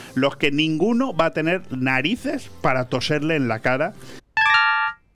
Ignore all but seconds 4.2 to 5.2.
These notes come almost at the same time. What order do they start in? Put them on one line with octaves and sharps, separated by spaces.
A5 G#6 D6 A#6 F6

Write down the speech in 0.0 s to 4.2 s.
los que ninguno va a tener narices para toserle en la cara